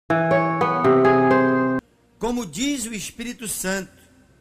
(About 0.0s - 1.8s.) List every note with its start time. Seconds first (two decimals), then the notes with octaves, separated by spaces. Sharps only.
0.10 E3
0.31 C#5
0.61 B3
0.84 C3
1.05 G#4
1.31 C5